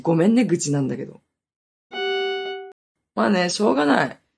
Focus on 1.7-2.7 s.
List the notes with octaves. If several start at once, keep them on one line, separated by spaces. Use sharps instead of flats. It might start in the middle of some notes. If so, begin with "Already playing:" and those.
G4 F#5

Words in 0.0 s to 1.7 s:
ごめんね、愚痴なんだけど。